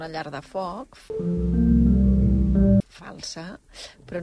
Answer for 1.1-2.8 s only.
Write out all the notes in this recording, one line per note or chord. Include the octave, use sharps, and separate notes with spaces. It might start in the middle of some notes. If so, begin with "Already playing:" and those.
Already playing: A4
F3
C2
A#3
C2
G3
A1
A2
A1
G3